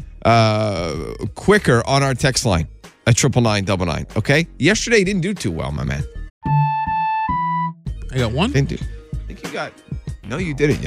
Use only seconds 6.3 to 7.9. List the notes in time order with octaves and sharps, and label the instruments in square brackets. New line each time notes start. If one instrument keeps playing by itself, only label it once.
[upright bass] D3 [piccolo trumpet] A5
[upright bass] E3 [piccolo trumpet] A5
[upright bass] E3 [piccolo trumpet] B5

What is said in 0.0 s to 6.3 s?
uh, quicker on our text line at triple nine double nine. Okay. Yesterday you didn't do too well, my man.